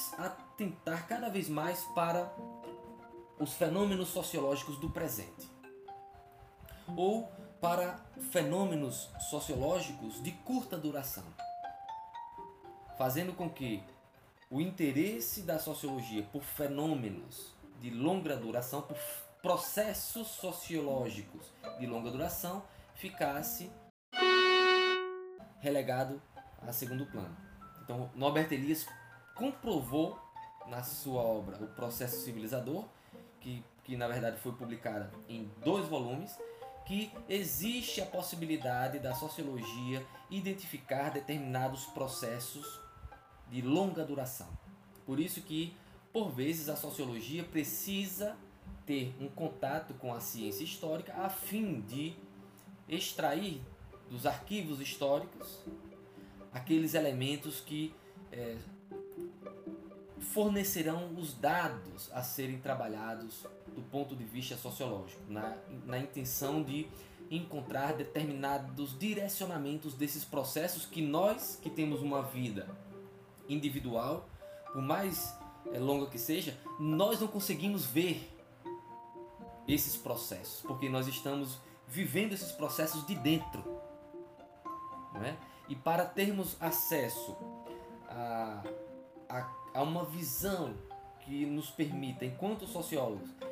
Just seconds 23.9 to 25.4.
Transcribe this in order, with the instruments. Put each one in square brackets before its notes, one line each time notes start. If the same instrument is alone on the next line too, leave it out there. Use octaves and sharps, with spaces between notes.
[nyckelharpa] F#4 F#5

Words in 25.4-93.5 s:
relegado a segundo plano. Então, Norbert Elias comprovou na sua obra O Processo Civilizador, que, que na verdade foi publicada em dois volumes, que existe a possibilidade da sociologia identificar determinados processos de longa duração. Por isso que, por vezes, a sociologia precisa ter um contato com a ciência histórica a fim de extrair dos arquivos históricos aqueles elementos que é, fornecerão os dados a serem trabalhados do ponto de vista sociológico, na, na intenção de encontrar determinados direcionamentos desses processos que nós, que temos uma vida individual, por mais longa que seja, nós não conseguimos ver esses processos, porque nós estamos vivendo esses processos de dentro. Não é? E para termos acesso a, a, a uma visão que nos permita, enquanto sociólogos,